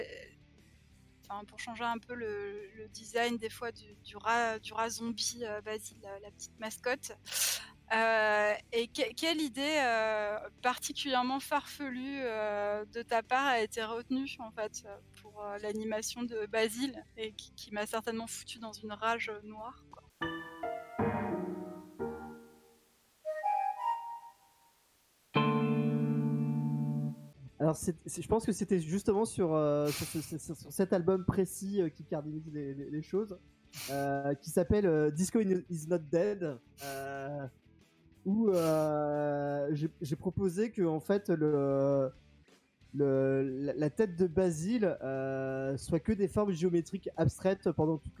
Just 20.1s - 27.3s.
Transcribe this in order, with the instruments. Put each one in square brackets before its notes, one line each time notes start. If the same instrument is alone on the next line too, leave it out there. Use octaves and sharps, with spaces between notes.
[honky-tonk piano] E3 B4 D6 A6 F#7
A#4 E5 F5
D2 G#2 D#3 A#3 A#4
F3 F#3 D#4
D#2 G4 A#4
[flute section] D#5
G5 G#5
A#5 B5
[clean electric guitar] D3 A3 A#3 D4 A4 C6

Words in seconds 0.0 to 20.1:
enfin, pour changer un peu le, le design des fois du, du rat, du rat zombie Basile, la, la petite mascotte. Euh, et que- quelle idée euh, particulièrement farfelue euh, de ta part a été retenue en fait pour l'animation de Basile et qui, m'a certainement foutu dans une rage noire.